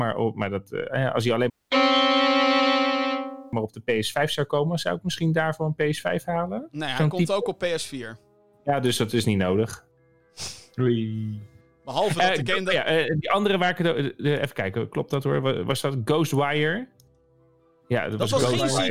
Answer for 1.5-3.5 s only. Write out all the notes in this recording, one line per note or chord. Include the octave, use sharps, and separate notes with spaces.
C4 C#4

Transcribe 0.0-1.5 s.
maar op, maar dat, eh, als hij alleen